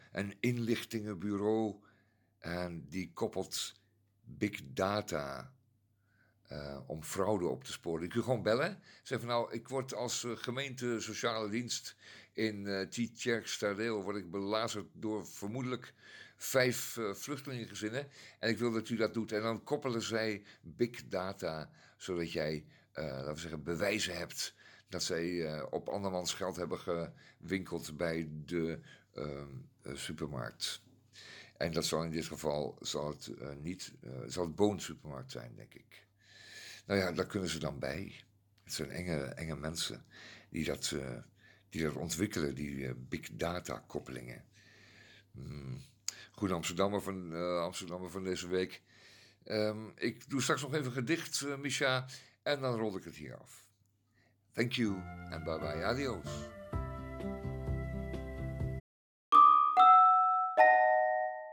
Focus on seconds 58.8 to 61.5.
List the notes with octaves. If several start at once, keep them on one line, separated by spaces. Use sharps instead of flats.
D6 D#6
F#5 E6
D#5 F#5 A5 A#6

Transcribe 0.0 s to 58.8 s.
Een inlichtingenbureau en die koppelt big data uh, om fraude op te sporen. Je kunt gewoon bellen. Zeg van nou, ik word als uh, gemeente sociale dienst in uh, word ik belazerd door vermoedelijk vijf uh, vluchtelingengezinnen. En ik wil dat u dat doet. En dan koppelen zij big data, zodat jij, laten we zeggen, bewijzen hebt dat zij op andermans geld hebben gewinkeld bij de supermarkt. En dat zal in dit geval zal het, niet, zal het Boon supermarkt zijn, denk ik. Nou ja, daar kunnen ze dan bij. Het zijn enge, enge mensen die dat, uh, die dat ontwikkelen, die uh, big data koppelingen. Mm. Goed Amsterdammer van, uh, Amsterdammer van deze week. Um, ik doe straks nog even gedicht, Misha, en dan rol ik het hier af. Thank you en bye bye, adios.